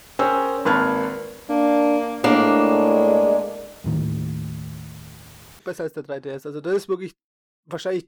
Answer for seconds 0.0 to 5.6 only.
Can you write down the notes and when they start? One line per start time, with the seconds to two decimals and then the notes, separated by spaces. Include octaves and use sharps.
0.19 C#4 G#4 A#4 C5 G5 E6
0.65 G#1 A#3 B4 A5 F6 G#6
1.49 A#3 D4
2.24 A2 G#3 A#3 D4
3.84 D#2 A2 D#3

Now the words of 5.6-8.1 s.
besser als der 3DS. Also das ist wirklich wahrscheinlich